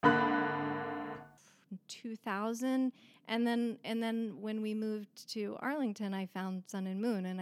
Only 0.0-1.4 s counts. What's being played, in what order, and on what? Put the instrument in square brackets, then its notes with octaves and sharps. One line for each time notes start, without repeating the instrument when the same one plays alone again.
[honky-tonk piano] G#1 D3 A#3 B5 F#6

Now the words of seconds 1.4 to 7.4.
2000 and then and then when we moved to Arlington I found Sun and Moon and